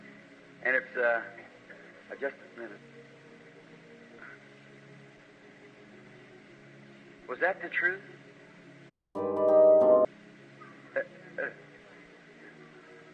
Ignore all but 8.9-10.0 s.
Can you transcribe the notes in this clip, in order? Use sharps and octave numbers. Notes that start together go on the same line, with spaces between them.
G2 D#3 G#3 B4 D5
B4 D5
D#4 G4
B2 G#3 C4 D4 F4